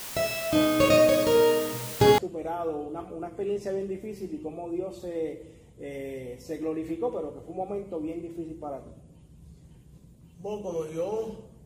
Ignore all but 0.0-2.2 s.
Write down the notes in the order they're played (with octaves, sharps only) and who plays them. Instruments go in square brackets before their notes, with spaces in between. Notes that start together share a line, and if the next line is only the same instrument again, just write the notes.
[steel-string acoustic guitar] E5
B2 G#3 D#4
C#5
D#5
C#5
A#4
B2 G#3 C#4 G#4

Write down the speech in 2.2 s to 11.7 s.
superado una, una experiencia bien difícil y cómo Dios se eh, se glorificó, pero que fue un momento bien difícil para ti. Bueno, como yo